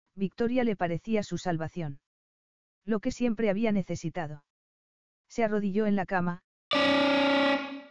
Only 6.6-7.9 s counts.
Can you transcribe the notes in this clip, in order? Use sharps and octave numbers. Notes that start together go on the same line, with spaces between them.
C#4 D5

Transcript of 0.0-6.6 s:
Victoria le parecía su salvación. Lo que siempre había necesitado. Se arrodilló en la cama,